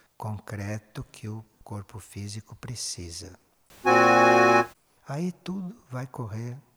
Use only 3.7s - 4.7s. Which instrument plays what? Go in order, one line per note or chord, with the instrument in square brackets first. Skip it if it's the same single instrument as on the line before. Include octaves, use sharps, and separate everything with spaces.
[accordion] A#2 C4 F#4 G#5